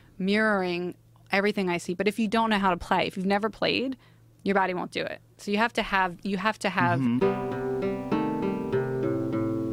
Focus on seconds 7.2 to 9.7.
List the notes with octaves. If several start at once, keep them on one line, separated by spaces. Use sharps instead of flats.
C3 G3 B3
C3
G3
D#3 A3
G3
C3
A2
A2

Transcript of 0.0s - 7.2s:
mirroring everything I see. But if you don't know how to play, if you've never played, your body won't do it. So you have to have you have to have Mm-hmm.